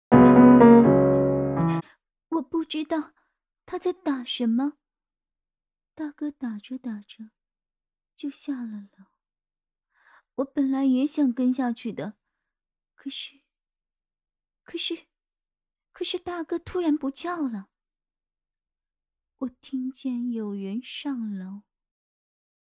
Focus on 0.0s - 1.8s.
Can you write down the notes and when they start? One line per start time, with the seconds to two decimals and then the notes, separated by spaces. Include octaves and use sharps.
0.12 C#2 C#3 F#3 B3 C#4
0.36 B3
0.60 A#3
0.84 C#2 C#3 F#3 C#4
1.57 E3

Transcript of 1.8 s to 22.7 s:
我不知道他在打什么。大哥打着打着，就下了楼。我本来也想跟下去的，可是，可是，可是大哥突然不叫了。我听见有人上楼，